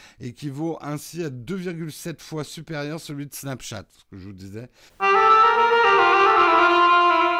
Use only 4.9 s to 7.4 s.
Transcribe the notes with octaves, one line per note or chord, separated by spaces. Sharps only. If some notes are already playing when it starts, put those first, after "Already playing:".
G4
A4
A4
A#4
A#4
A#4
G4
F4
G4
A4
F4
E4
F4
F4
F4
E4
F4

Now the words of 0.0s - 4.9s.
équivaut ainsi à 2,7 fois supérieur à celui de Snapchat, ce que je vous disais,